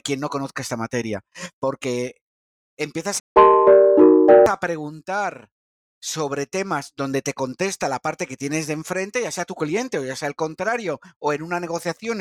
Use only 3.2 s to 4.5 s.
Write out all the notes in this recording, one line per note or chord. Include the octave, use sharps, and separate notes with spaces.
G4 A#4 D#5 A5 C6
G4 A#4 D5
D#4 F#4 A#4
F#4 A#4 D5 G5